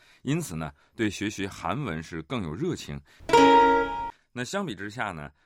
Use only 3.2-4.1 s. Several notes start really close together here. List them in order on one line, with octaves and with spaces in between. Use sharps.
E4 A#4 C#4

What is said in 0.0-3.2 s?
因此呢，对学习韩文是更有热情。